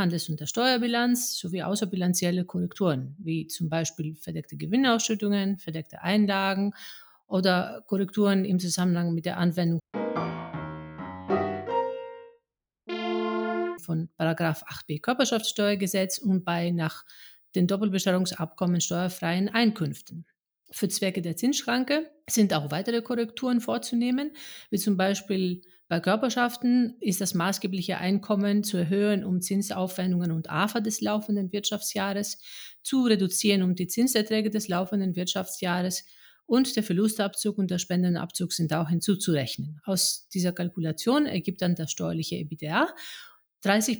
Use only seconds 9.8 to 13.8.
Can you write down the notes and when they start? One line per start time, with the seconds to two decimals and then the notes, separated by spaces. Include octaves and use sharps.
9.94 G#3 A#3 D#4 B4
10.16 A1 E2 D6
10.53 D#2
10.98 F#2
11.28 G2 D#3 F#4 G4 E5 D#6
11.67 A#4 C5 A#5
12.89 A3 F4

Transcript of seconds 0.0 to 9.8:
Handels- und der Steuerbilanz sowie außerbilanzielle Korrekturen, wie zum Beispiel verdeckte Gewinnausschüttungen, verdeckte Einlagen oder Korrekturen im Zusammenhang mit der Anwendung